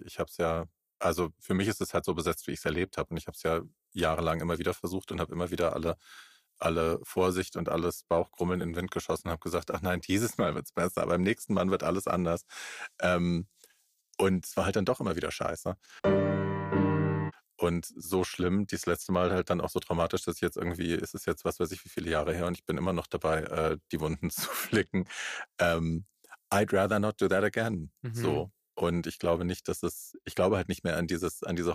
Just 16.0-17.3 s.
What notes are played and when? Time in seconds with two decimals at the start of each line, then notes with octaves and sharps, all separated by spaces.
16.04 G2 D#3 G3 D5
16.72 G2 D#3 G3